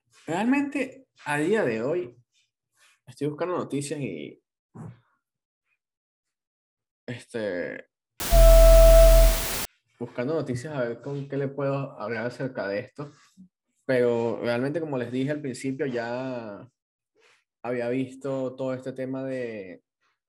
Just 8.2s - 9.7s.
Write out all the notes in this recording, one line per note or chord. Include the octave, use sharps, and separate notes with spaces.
E1 E5